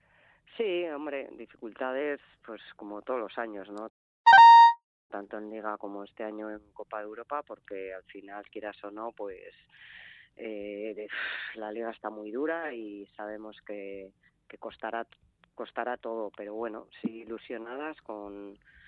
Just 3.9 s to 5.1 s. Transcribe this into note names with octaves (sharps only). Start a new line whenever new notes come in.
A#5
G5
A#5